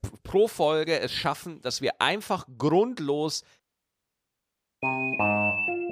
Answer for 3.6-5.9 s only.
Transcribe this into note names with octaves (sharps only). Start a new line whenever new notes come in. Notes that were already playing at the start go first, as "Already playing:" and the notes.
C3 D#7
G#2 E7
F4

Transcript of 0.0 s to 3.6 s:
pro Folge es schaffen, dass wir einfach grundlos